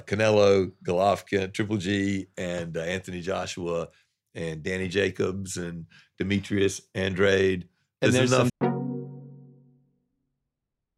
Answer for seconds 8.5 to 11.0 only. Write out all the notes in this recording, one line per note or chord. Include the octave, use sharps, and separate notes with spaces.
C#3 F#3 A#3 B3 F#4 A#4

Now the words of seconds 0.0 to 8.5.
Canelo, Golovkin, Triple G, and uh, Anthony Joshua, and Danny Jacobs, and Demetrius Andrade. And There's there's some